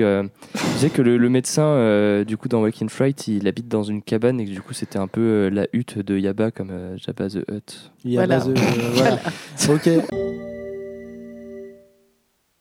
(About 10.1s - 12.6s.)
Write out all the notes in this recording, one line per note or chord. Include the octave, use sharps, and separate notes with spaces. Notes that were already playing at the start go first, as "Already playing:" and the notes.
A#1 D#2 A#3 G4 D5 B6